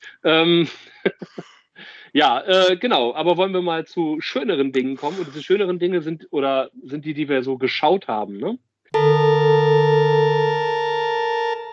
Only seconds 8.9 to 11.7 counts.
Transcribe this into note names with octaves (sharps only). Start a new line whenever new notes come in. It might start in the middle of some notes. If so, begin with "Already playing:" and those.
D3 A4 A#4 A5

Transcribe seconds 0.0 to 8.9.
Ähm, ja, äh, genau. Aber wollen wir mal zu schöneren Dingen kommen? Und diese schöneren Dinge sind oder sind die, die wir so geschaut haben, ne?